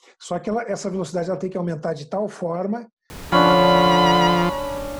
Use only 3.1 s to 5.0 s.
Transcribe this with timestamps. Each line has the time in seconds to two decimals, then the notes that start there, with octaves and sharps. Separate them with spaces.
3.32 D3 F3 C#4 D4 B5